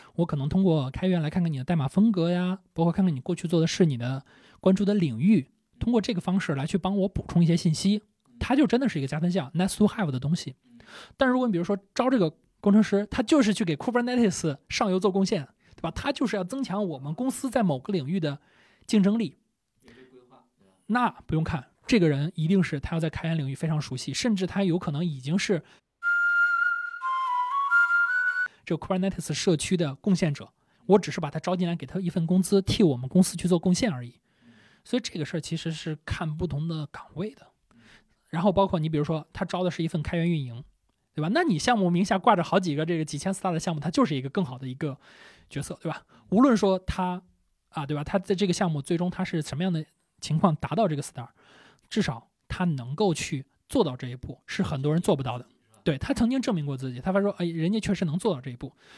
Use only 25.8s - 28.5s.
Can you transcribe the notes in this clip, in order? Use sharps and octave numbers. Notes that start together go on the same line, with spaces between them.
F6
C6
B5
C#6
F6
F6
F#6
F#6